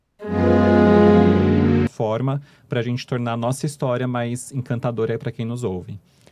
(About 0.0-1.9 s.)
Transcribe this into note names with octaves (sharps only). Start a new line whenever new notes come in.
F#2 F3 G#3 B3 F4 G#4
F#2 D3 F#3 A#3